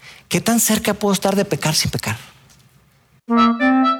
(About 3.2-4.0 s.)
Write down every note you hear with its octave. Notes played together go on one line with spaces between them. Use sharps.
A#3
E5
C4 D5
E5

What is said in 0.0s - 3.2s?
¿Qué tan cerca puedo estar de pecar sin pecar?